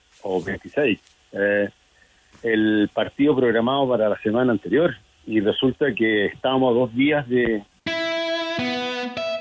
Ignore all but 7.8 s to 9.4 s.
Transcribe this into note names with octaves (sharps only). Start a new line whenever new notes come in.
E4
B3
E5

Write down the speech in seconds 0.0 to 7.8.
o 26. Eh, el partido programado para la semana anterior y resulta que estábamos a dos días de,